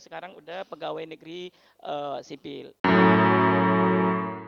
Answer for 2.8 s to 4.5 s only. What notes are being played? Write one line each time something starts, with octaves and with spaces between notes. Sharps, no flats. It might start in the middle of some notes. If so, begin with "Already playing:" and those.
F#2 A2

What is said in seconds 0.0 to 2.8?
sekarang udah pegawai negeri uh, sipil.